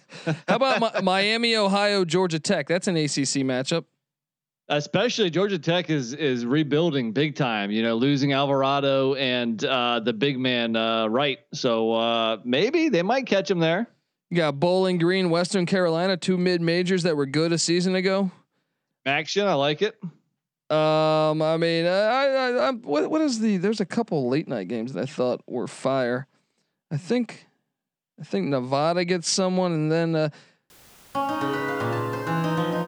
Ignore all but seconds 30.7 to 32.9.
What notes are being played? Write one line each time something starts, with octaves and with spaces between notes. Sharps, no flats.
C#4
D#4
C#3
B4
F5
A#2
A5
C5
E3
D#4
F3
D#4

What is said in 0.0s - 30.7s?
How about Mi- Miami, Ohio, Georgia Tech? That's an ACC matchup. Especially Georgia Tech is is rebuilding big time. You know, losing Alvarado and uh, the big man uh, Wright. So uh, maybe they might catch him there. You got Bowling Green, Western Carolina, two mid majors that were good a season ago. Action, I like it. Um, I mean, I, I, I'm, what, what is the? There's a couple late night games that I thought were fire. I think, I think Nevada gets someone, and then uh,